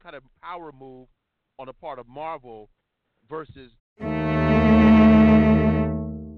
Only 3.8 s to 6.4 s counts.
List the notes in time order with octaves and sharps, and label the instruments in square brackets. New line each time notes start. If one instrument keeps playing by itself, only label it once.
[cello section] D#2 A3